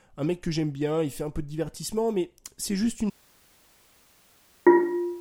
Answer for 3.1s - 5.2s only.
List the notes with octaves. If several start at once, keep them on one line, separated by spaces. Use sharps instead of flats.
F4